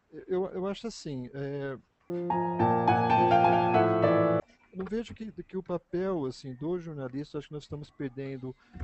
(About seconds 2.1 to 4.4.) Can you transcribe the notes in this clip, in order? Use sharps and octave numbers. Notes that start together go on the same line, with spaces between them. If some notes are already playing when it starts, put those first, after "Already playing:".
Already playing: F3
F3 G#5 A#5
A#2 G5 A5
A#2 F#5 G#5
G5 A5
F3
F5 G5
F3 G#5
F5 G5
A2 E5 F#5
E3 D5 E5